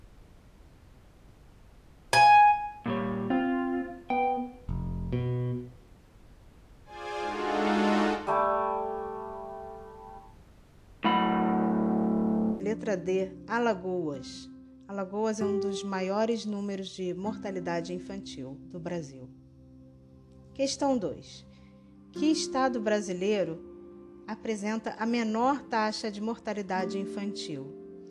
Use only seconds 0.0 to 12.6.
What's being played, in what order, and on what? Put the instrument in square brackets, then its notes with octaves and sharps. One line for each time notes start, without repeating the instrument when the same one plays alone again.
[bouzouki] G#5
[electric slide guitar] A#2 G3 C#5
[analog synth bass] C4 [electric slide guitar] F4
[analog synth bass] B3 [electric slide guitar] G5
[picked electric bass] F1
B2
[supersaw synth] F4 G#4 C5 D5 G#5
G#3 D4 D#4 F4 F#4 A4
[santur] G3 A3 G#5 D6
[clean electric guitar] A2 F#3 B5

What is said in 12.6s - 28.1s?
é letra D: Alagoas. Alagoas é um dos maiores números de mortalidade infantil do Brasil. Questão 2. Que estado brasileiro apresenta a menor taxa de mortalidade infantil?